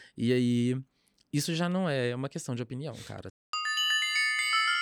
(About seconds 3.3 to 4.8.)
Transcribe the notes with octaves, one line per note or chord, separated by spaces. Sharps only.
D#6
A6
F#7
A6
C7
C#7
C7
E6
F6